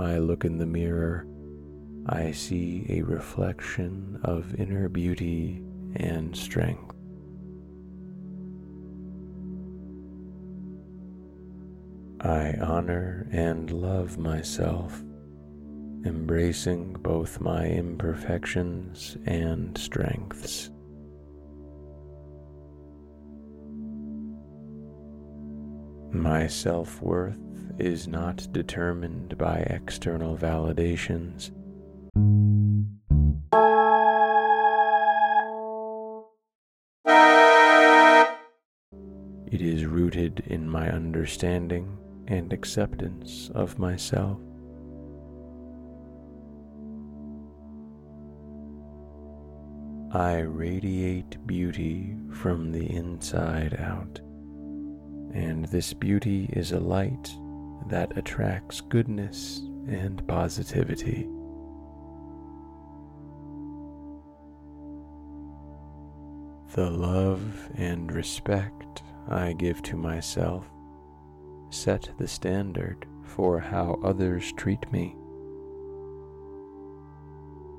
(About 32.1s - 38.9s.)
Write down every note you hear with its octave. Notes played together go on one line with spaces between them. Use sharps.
G#2
D2
A3 G#5
B3 D#4 A#4 D#5 E5 G5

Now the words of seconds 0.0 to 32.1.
I look in the mirror, I see a reflection of inner beauty and strength. I honor and love myself embracing both my imperfections and strengths. My self worth is not determined by external validations,